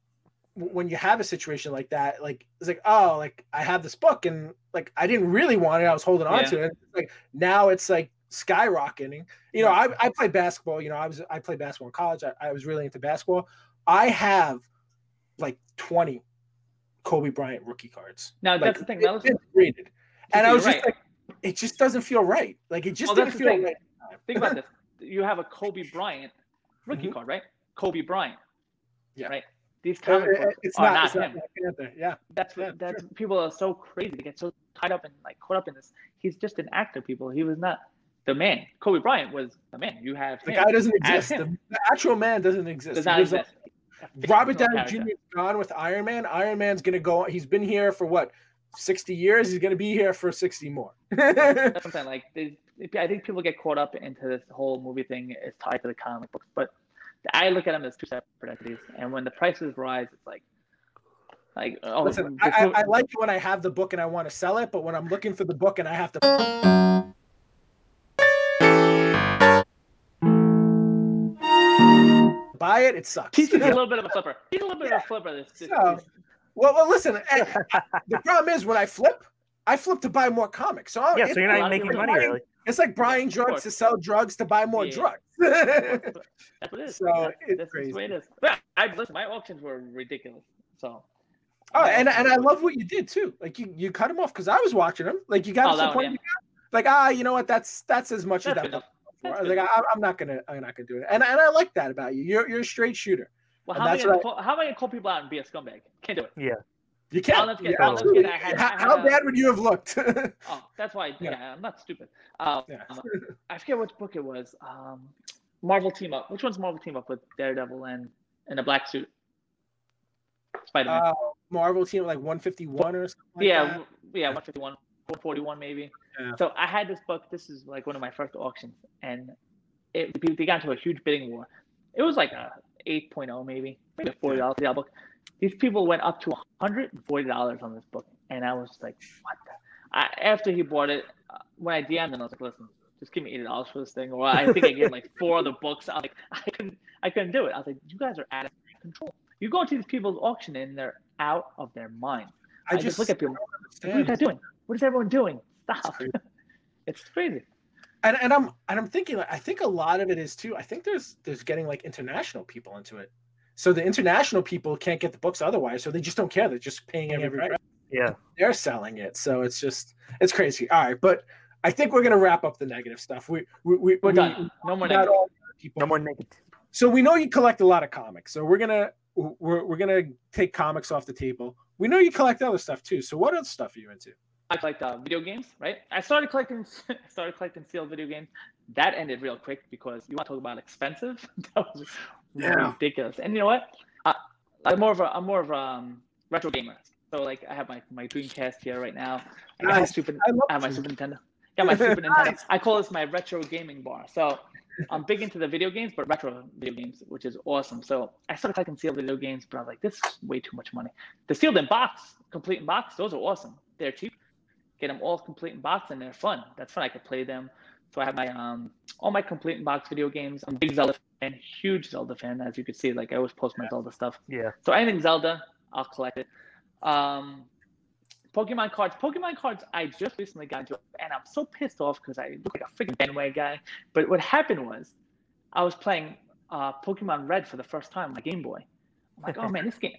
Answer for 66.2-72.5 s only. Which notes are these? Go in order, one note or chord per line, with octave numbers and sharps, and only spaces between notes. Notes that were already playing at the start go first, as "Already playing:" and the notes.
C#4
A#3
F#2
C#5 D5 A6
E3 C#4 G4 A4 A6 C#7
G1
G2 A#4 C#5 A5 A6
E3 A3
D#4 F4 A#5
D#3 G3 A#3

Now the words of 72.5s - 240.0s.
buy it, it sucks. He's a little bit of a flipper. He's a little bit of a flipper. This, this, So- this- well, well, listen. eh, the problem is when I flip, I flip to buy more comics. So Yeah, it's, so you're not lot making money buying- really. it's like buying drugs to sell drugs to buy more Yeah. drugs. that's what it is. So, That's- it's crazy. is the way it is. But I listen. My auctions were ridiculous. So. Oh, and, and I love what you did too. Like you, you cut him off because I was watching him. Like you got Oh, to that the one, point. yeah. you got- like ah, you know what? That's that's as much That's as that. enough. book for. That's I was like, I, I'm not gonna, I'm not gonna do it. And and I like that about you. You're you're a straight shooter. Well, how am, I gonna what call, how am I gonna call people out and be a scumbag? Can't do it. Yeah. You can't. never forget- Yeah, I'll never absolutely. forget I had- how, how bad would you have looked? Oh, that's why. Yeah. Yeah, I'm not stupid. Um, Yeah. I forget which book it was. Um, Marvel Team Up. Which one's Marvel Team Up with Daredevil and in a black suit? Spider Man. uh, Marvel team like 151 or something. Like yeah, that. yeah, 151, 141 maybe. Yeah. So I had this book. This is like one of my first auctions, and it they got into a huge bidding war. It was like a 8.0 maybe, maybe a forty dollars yeah. book. These people went up to 140 dollars on this book, and I was like, what? The? I, after he bought it, uh, when I DM'd him, I was like, listen. Just give me eighty dollars for this thing, or I think I gave him like four other books. I was like, I couldn't, I couldn't do it. I was like, you guys are out of control. You go to these people's auction and they're out of their mind. I, just, look at people. don't What are you guys doing? What is everyone doing? It's Stop. crazy. It's crazy. and and I'm and I'm thinking I think a lot of it is too. I think there's there's getting like international people into it. So the international people can't get the books otherwise, so they just don't care. They're just paying every price. Yeah. They're selling it, so it's just it's crazy. All right, but I think we're gonna wrap up the negative stuff. We we we We're we- done. No more got negative. all the people. No more naked. So we know you collect a lot of comics. So we're gonna we're, we're gonna take comics off the table. We know you collect other stuff too. So what other stuff are you into? I collect uh, video games, right? I started collecting started collecting sealed video games. That ended real quick because you want to talk about expensive? that was Yeah. ridiculous. And you know what? Uh, I'm more of a I'm more of a um, retro gamer. So like I have my, my Dreamcast here right now. I got my Nice. Super I I have my Super Nintendo. Got my Super Nintendo. I call this my retro gaming bar. So I'm big into the video games, but retro video games, which is awesome. So I started collecting sealed video games, but I was like, this is way too much money. The sealed in box, complete in box, those are awesome. They're cheap. Get them all complete in box, and they're fun. That's fun. I could play them. So I have my um all my complete in box video games. I'm a big Zelda fan, huge Zelda fan, as you could see. Like I always post my Zelda stuff. Yeah. So anything Zelda, I'll collect it. Um, Pokemon cards. Pokemon cards. I just recently got into, and I'm so pissed off because I look like a freaking bandwagon guy. But what happened was, I was playing uh, Pokemon Red for the first time on my Game Boy. I'm like, oh man, this game.